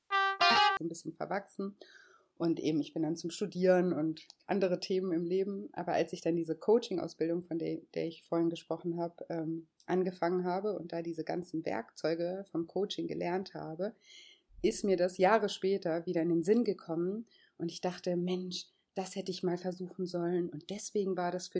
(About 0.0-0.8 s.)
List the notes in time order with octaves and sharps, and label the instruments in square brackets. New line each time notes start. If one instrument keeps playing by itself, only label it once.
[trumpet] G4
[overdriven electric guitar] F4 [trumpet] G4
[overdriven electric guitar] A#4
G#4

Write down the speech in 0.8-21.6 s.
so ein bisschen verwachsen. Und eben, ich bin dann zum Studieren und andere Themen im Leben. Aber als ich dann diese Coaching-Ausbildung, von der, der ich vorhin gesprochen habe, ähm, angefangen habe und da diese ganzen Werkzeuge vom Coaching gelernt habe, ist mir das Jahre später wieder in den Sinn gekommen und ich dachte, Mensch, das hätte ich mal versuchen sollen und deswegen war das für